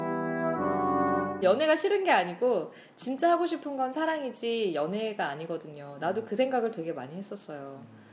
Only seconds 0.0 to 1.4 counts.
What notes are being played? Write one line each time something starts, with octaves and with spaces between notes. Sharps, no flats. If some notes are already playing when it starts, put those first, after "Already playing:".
Already playing: E3 G3 B3 E4
F#2 C#3 G3 D4 F#4